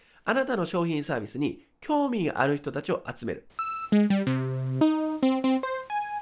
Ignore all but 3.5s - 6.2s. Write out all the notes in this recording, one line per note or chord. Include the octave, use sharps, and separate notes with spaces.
E6
G#3
G3
C3
D#4
C4
C4
C5
G#5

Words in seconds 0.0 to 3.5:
あなたの商品サービスに興味がある人たちを集める。